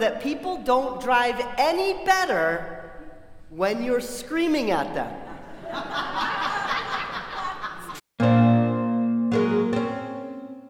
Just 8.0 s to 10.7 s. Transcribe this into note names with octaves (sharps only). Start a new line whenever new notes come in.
A#2 A#3 D4 C5
F#3 G#3 A#4
C4 C#4